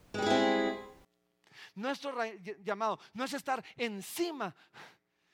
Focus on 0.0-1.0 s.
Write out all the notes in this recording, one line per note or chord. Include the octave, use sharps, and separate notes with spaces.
G3 G#3 C4 E4 G#4